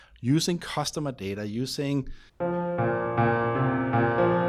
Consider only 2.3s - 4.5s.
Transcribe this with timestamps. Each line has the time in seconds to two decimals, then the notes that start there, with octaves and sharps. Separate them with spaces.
2.40 F3
2.78 A#2
3.17 A#2
3.55 C3
3.93 A#2
4.18 F3